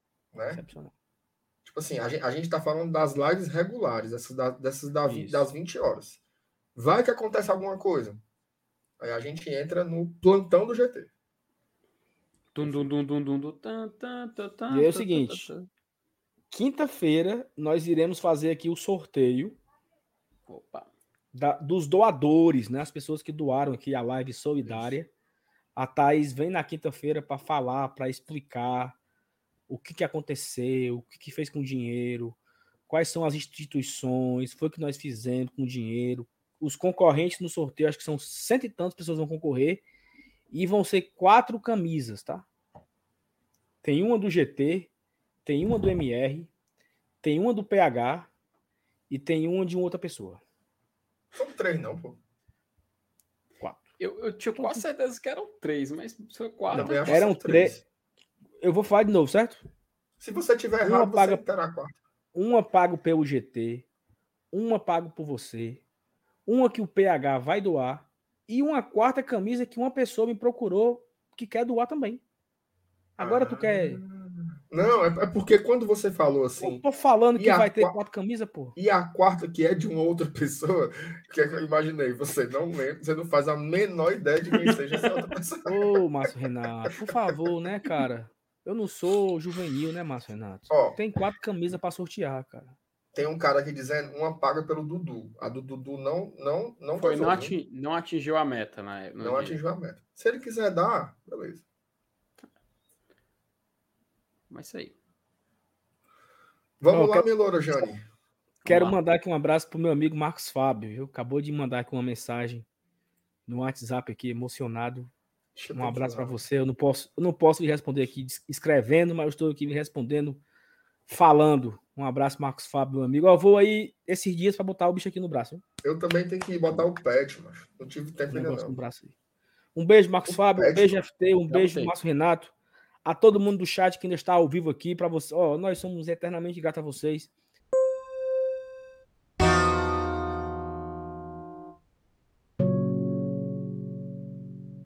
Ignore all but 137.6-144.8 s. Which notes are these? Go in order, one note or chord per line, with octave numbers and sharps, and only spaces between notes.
C5
E2 F3 D#4 F#4
A#2 C#3 F#3 C#5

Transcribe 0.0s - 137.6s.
Né? Excepcional. Tipo assim, a gente, a gente tá falando das lives regulares, dessas, da, dessas da, das 20 horas. Vai que acontece alguma coisa. Aí a gente entra no plantão do GT. E é o seguinte: quinta-feira nós iremos fazer aqui o sorteio da, dos doadores, né? As pessoas que doaram aqui a live solidária. A Thaís vem na quinta-feira para falar, para explicar o que, que aconteceu, o que, que fez com o dinheiro, quais são as instituições, foi o que nós fizemos com o dinheiro. Os concorrentes no sorteio, acho que são cento e tantas pessoas vão concorrer. E vão ser quatro camisas, tá? Tem uma do GT, tem uma do MR, tem uma do PH e tem uma de uma outra pessoa. São três, não, pô. Quatro. Eu, eu tinha quase certeza que eram três, mas foi quatro. Eram três. Eu vou falar de novo, certo? Se você tiver errado, uma paga, você terá quatro. Uma pago pelo GT, uma pago por você, uma que o PH vai doar e uma quarta camisa que uma pessoa me procurou que quer doar também. Agora ah, tu quer. Não, é, é porque quando você falou assim. Eu tô falando que vai ter quatro camisas, pô. E a quarta que é de uma outra pessoa, que, é que eu imaginei, você não lembra, você não faz a menor ideia de quem seja essa outra pessoa. Ô, Márcio Renato, por favor, né, cara? Eu não sou juvenil, né, Márcio Renato? Ó, tem quatro camisas para sortear, cara. Tem um cara aqui dizendo uma paga pelo Dudu. A do Dudu não não não foi, não, ating, não atingiu a meta, né? Não atingiu a meta. Se ele quiser dar, beleza. Mas isso aí. Vamos lá, quero... Melora, Jane. Quero mandar aqui um abraço pro meu amigo Marcos Fábio. Viu? Acabou de mandar aqui uma mensagem no WhatsApp aqui, emocionado. Um abraço para você. Eu não posso, eu não posso lhe responder aqui escrevendo, mas eu estou aqui me respondendo falando. Um abraço, Marcos Fábio, meu amigo. Eu vou aí esses dias para botar o bicho aqui no braço. Hein? Eu também tenho que botar o pet, mas não tive tempo ainda não. No braço aí. Um beijo, Marcos o Fábio. Pet, um beijo, FT. Um beijo, Márcio Renato a todo mundo do chat que ainda está ao vivo aqui, para você. Ó, nós somos eternamente gratos a vocês